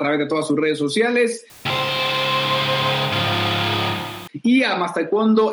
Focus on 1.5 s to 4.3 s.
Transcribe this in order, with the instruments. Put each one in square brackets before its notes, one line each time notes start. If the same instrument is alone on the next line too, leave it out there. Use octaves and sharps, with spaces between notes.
[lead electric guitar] C#2 C5
G#2 F3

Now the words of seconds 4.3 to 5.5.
y a Mastaekwondo